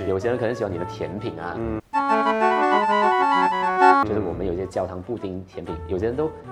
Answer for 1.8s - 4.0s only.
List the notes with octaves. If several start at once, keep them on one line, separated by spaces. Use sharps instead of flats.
C#4 A5
A3 A5
A3 B5
F#4 A5
B5
D4
A5
G#3 B5
A5
G#3 B5
F#4 A5
B5
C#4 A5
F#3 B5
A5
F#3 B5
A5
F#4
C#4 A5